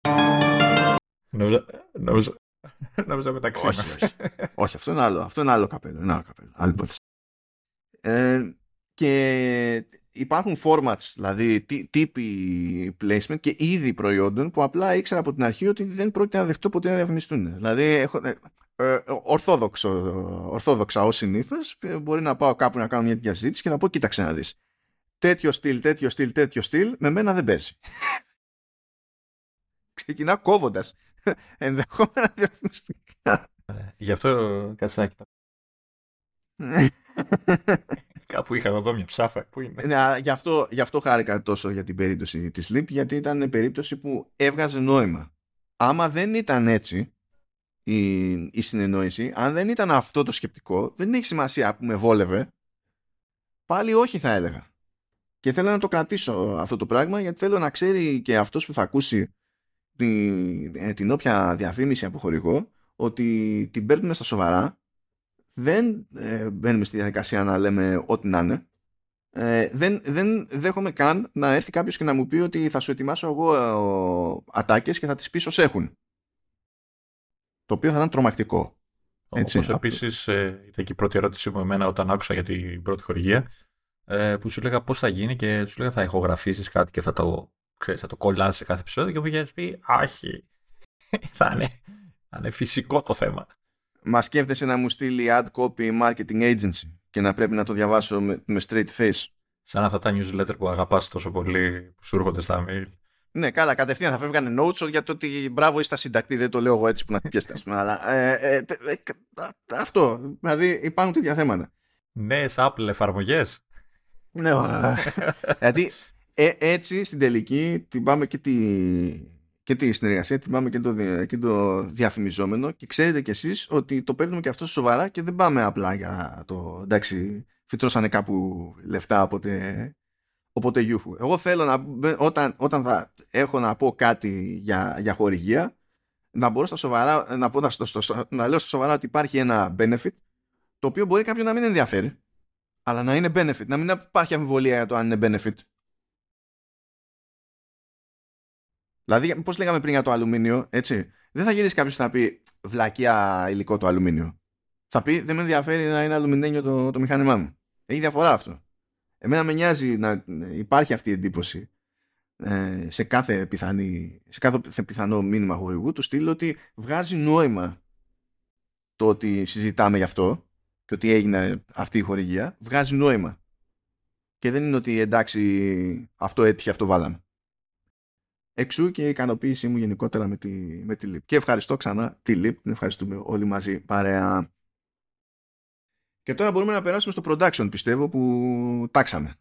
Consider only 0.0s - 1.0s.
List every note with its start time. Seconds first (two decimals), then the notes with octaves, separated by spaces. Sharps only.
0.05 D3
0.18 G#5
0.41 D5
0.60 F5
0.77 C5